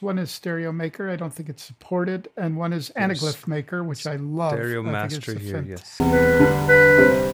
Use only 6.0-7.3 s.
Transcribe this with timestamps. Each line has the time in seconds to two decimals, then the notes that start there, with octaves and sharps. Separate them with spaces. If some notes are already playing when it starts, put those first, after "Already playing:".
Already playing: E2 C3 G3
6.10 B4
6.39 D3 G3 D4
6.69 B4
6.98 C3 G3 C4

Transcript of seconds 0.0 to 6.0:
One is Stereo Maker. I don't think it's supported. And one is Anaglyph Maker, which I love. Stereo I Master here, yes.